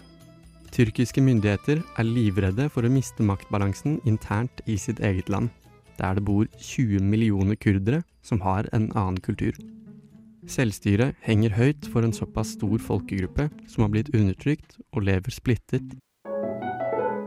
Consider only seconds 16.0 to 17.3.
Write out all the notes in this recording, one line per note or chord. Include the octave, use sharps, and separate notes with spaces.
G#3 C#5
B2 E5
B2 F#5
C#4 E5
A4
G#3 B4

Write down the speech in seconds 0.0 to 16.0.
Tyrkiske myndigheter er livredde for å miste maktbalansen internt i sitt eget land, der det bor 20 millioner kurdere som har en annen kultur. Selvstyret henger høyt for en såpass stor folkegruppe som har blitt undertrykt og lever splittet